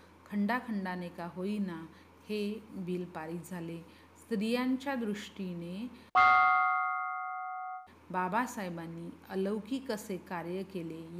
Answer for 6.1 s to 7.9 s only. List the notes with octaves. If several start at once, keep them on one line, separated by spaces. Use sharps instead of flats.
F#5 C#6 D#6 F6 C7